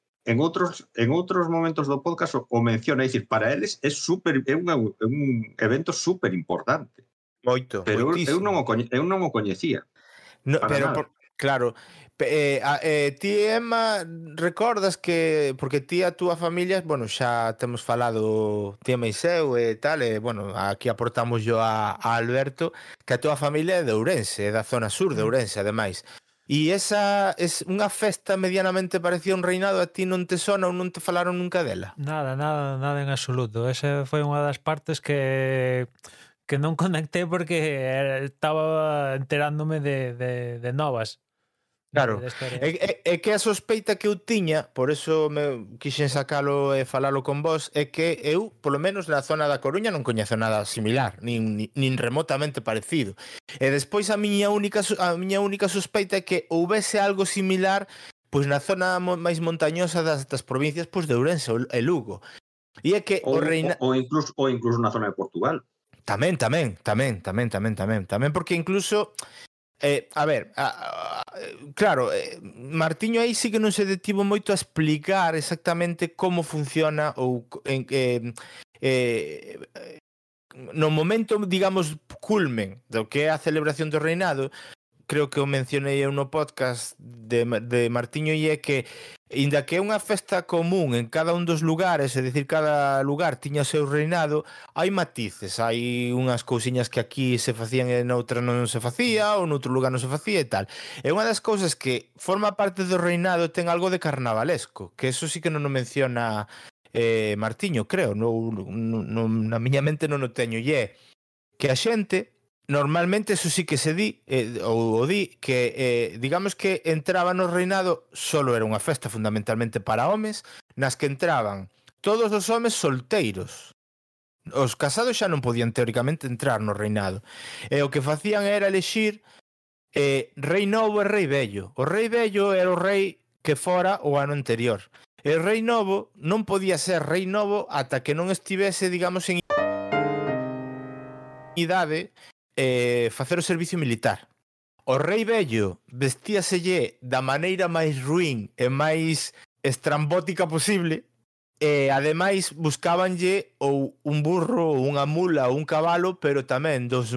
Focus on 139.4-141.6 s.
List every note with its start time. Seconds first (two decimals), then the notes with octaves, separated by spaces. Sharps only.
139.50 D5
139.57 G2 D#5
139.92 D3 G#3 D#4 F5
140.27 C3 D#5